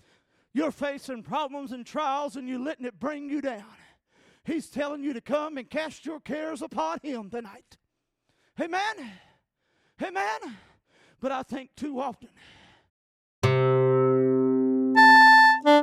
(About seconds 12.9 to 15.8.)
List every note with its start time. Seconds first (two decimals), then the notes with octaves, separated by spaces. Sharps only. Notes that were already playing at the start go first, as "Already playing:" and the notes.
13.43 C3
14.97 A5
15.65 D4